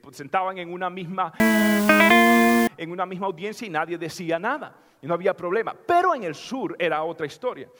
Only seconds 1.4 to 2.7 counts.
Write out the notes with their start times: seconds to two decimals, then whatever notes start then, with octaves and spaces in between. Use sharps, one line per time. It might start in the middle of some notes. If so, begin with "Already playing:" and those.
Already playing: A3 E4
1.61 G#3
1.89 D#4
2.00 E4
2.10 A#3 F4